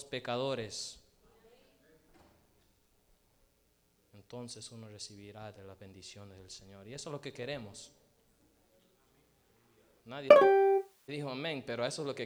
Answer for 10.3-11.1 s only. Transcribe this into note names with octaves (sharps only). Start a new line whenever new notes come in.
D5
C#5
G4